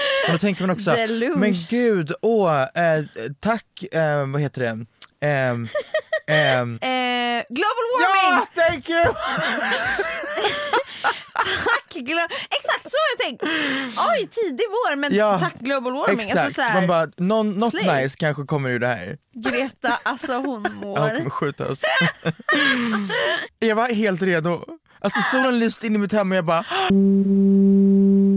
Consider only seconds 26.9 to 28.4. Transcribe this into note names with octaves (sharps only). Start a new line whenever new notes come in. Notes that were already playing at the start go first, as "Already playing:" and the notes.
Already playing: G3
G3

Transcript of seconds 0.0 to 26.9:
Och då tänker man också, Deluge. men gud, åh, eh, tack, eh, vad heter det? Ehm, ehm, Eh, global warming! ja, thank you! Tack, glo- Exakt så har jag tänkt. Oj, tidig vår men Ja, tack global warming. Exakt, Alltså, så man bara, någon, något slay. nice kanske kommer ur det här. Greta, alltså hon mår. kommer skjuta oss. jag var helt redo. Alltså solen lyste in i mitt hem och jag bara